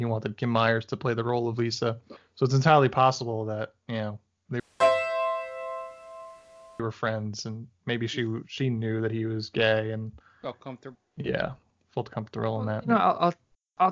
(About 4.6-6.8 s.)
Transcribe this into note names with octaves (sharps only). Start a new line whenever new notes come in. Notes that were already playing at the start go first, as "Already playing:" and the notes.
C5 E5